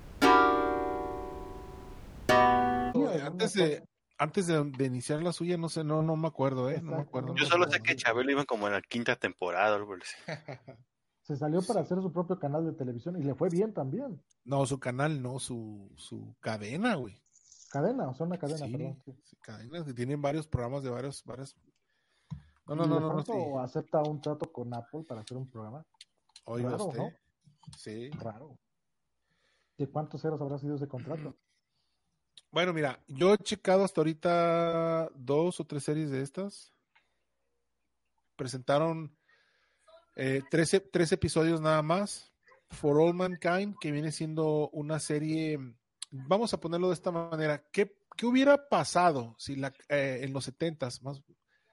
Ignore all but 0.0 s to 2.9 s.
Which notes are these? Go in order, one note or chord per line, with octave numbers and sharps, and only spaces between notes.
C#4 D4 E4 F#4 G4 A#4
A2 B3 F#4 G4 D#5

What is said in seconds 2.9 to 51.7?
o güey, no Antes me de, acuerdo. antes de, de iniciar la suya, no sé, no, no me acuerdo, ¿eh? No me acuerdo. Yo solo sé que Chabelo iba como en la quinta temporada o algo así. Se salió para hacer su propio canal de televisión y le fue bien también. No, su canal, no, su, su cadena, güey. Cadena, o sea, una cadena, Sí, perdón. sí. cadenas que tienen varios programas de varios, varios. No, no, ¿Y no, de no, no, acepta un trato con Apple para hacer un programa? Oiga Raro, usted. ¿no? Sí. Raro. ¿De cuántos ceros habrá sido ese contrato? Bueno, mira, yo he checado hasta ahorita dos o tres series de estas. Presentaron eh, tres, ep- tres episodios nada más. For All Mankind, que viene siendo una serie, vamos a ponerlo de esta manera, ¿qué, qué hubiera pasado si la, eh, en los setentas, más, en